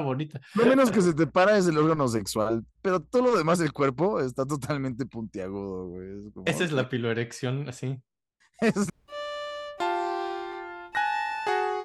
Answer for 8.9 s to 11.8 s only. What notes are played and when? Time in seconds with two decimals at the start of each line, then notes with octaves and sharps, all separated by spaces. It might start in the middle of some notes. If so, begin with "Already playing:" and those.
9.10 D5
9.80 F4 G4 A5
10.95 G#5 A5 F#6 A#6
11.47 F#4 G#4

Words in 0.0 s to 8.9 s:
bonita. Lo menos que se te para es el órgano sexual, pero todo lo demás del cuerpo está totalmente puntiagudo, güey. Es como, Esa es la piloerección, así. esa es